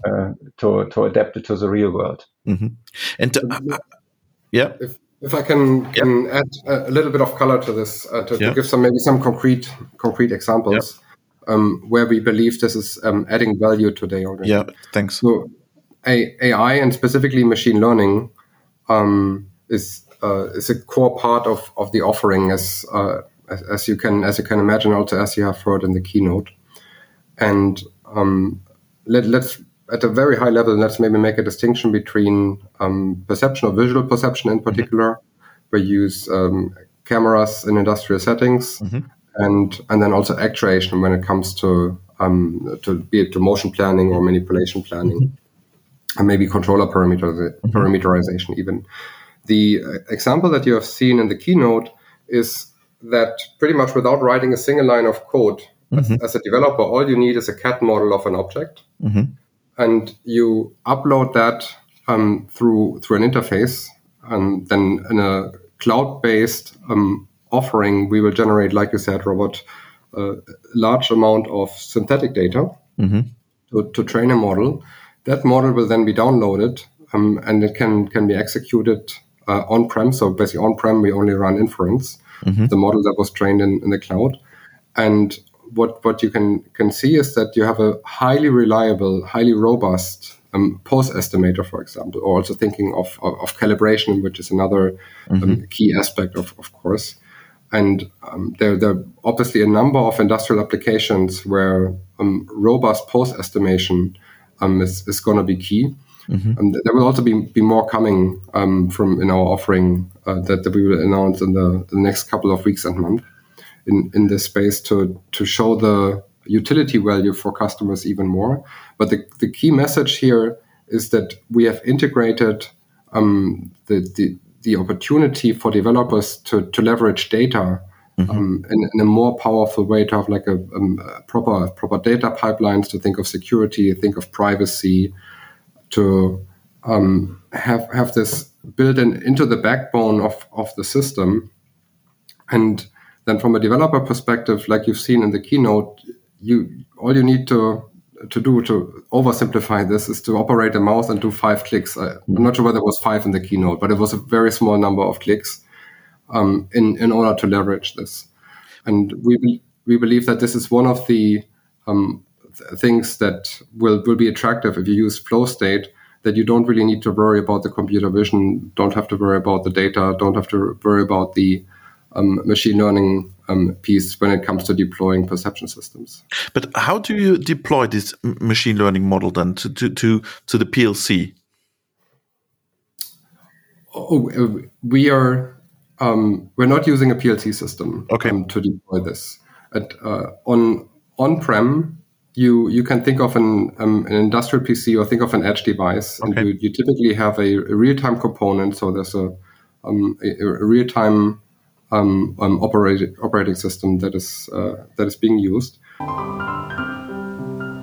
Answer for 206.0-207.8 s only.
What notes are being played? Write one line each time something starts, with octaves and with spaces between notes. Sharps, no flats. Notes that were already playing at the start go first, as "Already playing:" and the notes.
Already playing: F2 D3 C4 G5 A5 B5
C6
G3 B5 D6
F6
D3 C6 E6
G6
C4 D6 F6
G3
C3
F6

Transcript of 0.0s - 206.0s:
uh, to to adapt it to the real world. Mm-hmm. And uh, uh, yeah. If, if I can, can add a little bit of color to this, uh, to, to, give some maybe some concrete concrete examples um, where we believe this is um, adding value today already. Yeah, thanks. So AI and specifically machine learning um, is uh, is a core part of, of the offering, as, uh, as, as you can as you can imagine, also as you have heard in the keynote. And um, let, us at a very high level, let's maybe make a distinction between um, perception or visual perception in particular. Mm-hmm. We use um, cameras in industrial settings, mm-hmm. and and then also actuation when it comes to um, to be it to motion planning or manipulation planning. Mm-hmm and maybe controller parameter, mm-hmm. parameterization even. The uh, example that you have seen in the keynote is that pretty much without writing a single line of code, mm-hmm. as, as, a developer, all you need is a CAD model of an object, mm-hmm. and you upload that um, through through an interface, and then in a cloud-based um, offering, we will generate, like you said, Robert, a large amount of synthetic data mm-hmm. to, to train a model that model will then be downloaded um, and it can, can be executed uh, on-prem. So basically on-prem, we only run inference, mm-hmm. the model that was trained in, in the cloud. And what, what you can, can see is that you have a highly reliable, highly robust um, pose estimator, for example, or also thinking of, of, of calibration, which is another um, mm-hmm. um, key aspect, of, of course. And um, there, there, are obviously a number of industrial applications where um, robust pose estimation um, is, is going to be key. Mm-hmm. And there will also be, be more coming um, from in our offering uh, that, that, we will announce in the, the, next couple of weeks and months in, in this space to, to show the utility value for customers even more. But the, the key message here is that we have integrated um, the, the, the opportunity for developers to, to leverage data mm-hmm. um, in, in, a more powerful way to have like a, um, a, proper proper data pipelines to think of security, think of privacy, to um, have have this built in into the backbone of of the system, and then from a developer perspective, like you've seen in the keynote, you all you need to to do to oversimplify this is to operate a mouse and do five clicks. I, I'm not sure whether it was five in the keynote, but it was a very small number of clicks um, in in order to leverage this. And we we believe that this is one of the um, th- things that will will be attractive if you use flow state. That you don't really need to worry about the computer vision, don't have to worry about the data, don't have to worry about the machine learning um, piece when it comes to deploying perception systems. But how do you deploy this machine learning model then to to to, to the PLC? Oh, uh, we are um, we're not using a PLC system okay. um, to deploy this. At, uh, on on-prem, you you can think of an um, an industrial PC or think of an edge device, okay. and you, you typically have a, a real-time component. So there's a um, a, a real-time um, um, operating operating system that is uh, that is being used.